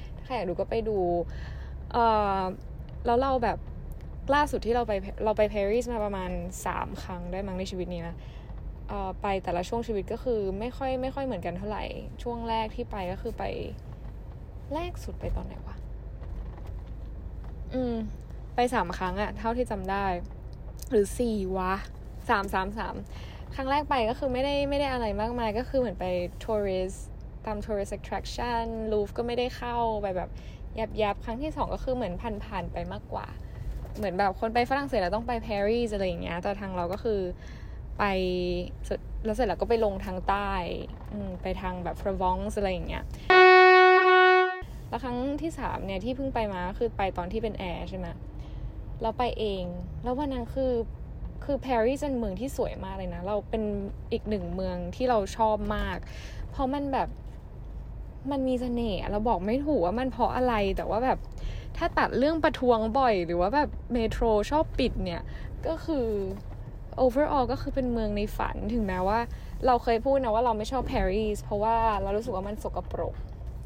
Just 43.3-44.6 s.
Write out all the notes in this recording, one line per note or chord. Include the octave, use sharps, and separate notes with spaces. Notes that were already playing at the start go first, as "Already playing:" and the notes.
Already playing: F#4
F#4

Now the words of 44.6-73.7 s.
แล้วครั้งที่สามเนี่ยที่เพิ่งไปมาคือไปตอนที่เป็นแอร์ใช่ไหมเราไปเองแล้ววันนั้นคือคือปารีสเป็นเมืองที่สวยมากเลยนะ เราเป็นอีกหนึ่งเมืองที่เราชอบมากเพราะมันแบบมันมีเสน่ห์เราบอกไม่ถูกว่ามันเพราะอะไรแต่ว่าแบบถ้าตัดเรื่องประท้วงบ่อย หรือว่าแบบเมโทรชอบปิดเนี่ยก็คือ overall ก็คือเป็นเมืองในฝันถึงแม้ว่า เราเคยพูดนะว่าเราไม่ชอบปารีสเพราะว่าเรารู้สึกว่ามันสกปรก